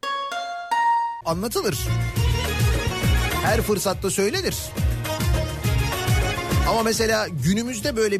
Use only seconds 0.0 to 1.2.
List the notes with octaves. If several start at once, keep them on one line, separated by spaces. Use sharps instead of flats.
C#5
F5
A#5